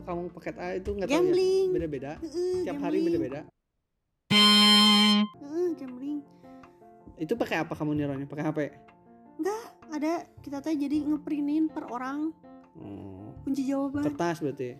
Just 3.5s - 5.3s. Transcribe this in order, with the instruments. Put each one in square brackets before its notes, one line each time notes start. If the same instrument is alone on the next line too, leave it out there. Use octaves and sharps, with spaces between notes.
[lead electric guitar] G#3 [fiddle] C6